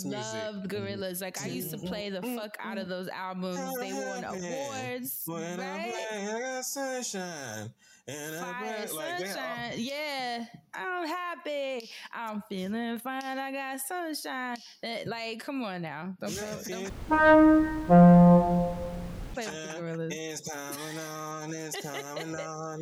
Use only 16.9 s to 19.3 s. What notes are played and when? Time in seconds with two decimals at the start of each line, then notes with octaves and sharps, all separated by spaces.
17.11 D#4
17.90 F3